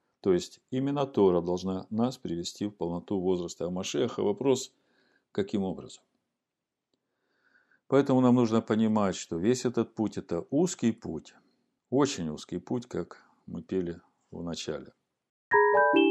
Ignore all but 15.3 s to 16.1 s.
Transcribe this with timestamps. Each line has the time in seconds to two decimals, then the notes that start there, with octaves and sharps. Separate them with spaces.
15.51 G#4 A#5 B5 G#6 A#6
15.73 A4 D5 G#5 B5 G6
15.93 D4 E4 G4 G#5 E7 G7